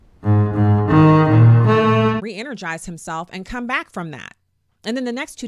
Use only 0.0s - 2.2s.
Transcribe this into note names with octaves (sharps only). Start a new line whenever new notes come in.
G#2
G#2
D#3
A#2
A3